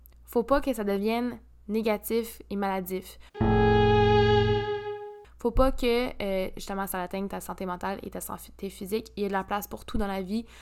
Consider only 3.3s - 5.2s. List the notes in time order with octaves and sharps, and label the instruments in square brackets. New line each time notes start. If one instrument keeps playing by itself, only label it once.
[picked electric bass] F1 A2 [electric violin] G#4